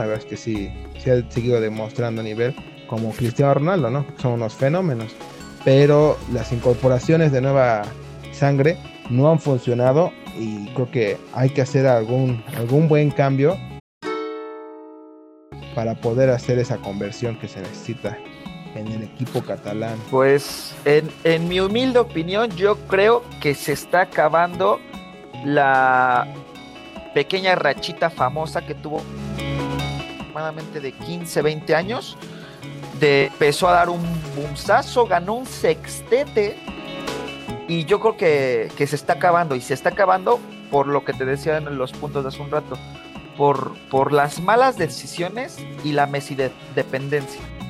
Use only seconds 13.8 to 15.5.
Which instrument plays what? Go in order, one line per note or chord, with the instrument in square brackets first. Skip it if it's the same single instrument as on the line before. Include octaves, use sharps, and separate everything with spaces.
[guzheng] D#4 F#4 A4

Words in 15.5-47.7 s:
para poder hacer esa conversión que se necesita en el equipo catalán. Pues en, en mi humilde opinión yo creo que se está acabando la pequeña rachita famosa que tuvo aproximadamente de 15, 20 años. De, empezó a dar un bumsazo, ganó un sextete y yo creo que, se está acabando, y se está acabando por lo que te decía en los puntos de hace un rato, por, por las malas decisiones y la Messi de, dependencia.